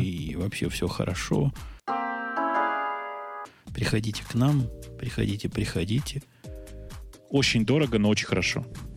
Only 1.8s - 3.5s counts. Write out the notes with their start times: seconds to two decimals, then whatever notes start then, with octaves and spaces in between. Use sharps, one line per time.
1.88 A#3 C4 G4
2.36 C#4 E4
2.54 G#4 B4 D5 F5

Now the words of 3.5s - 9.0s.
Приходите к нам, приходите, приходите. Очень дорого, но очень хорошо.